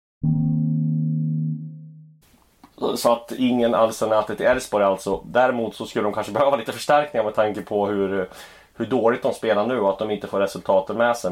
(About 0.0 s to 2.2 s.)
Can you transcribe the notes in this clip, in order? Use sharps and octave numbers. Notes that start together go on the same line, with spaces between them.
D#3 A#3 C4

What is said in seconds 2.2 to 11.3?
Så att ingen Alsanatti till Elfsborg alltså. Däremot så skulle de kanske behöva lite förstärkningar med tanke på hur hur dåligt de spelar nu och att de inte får resultaten med sig.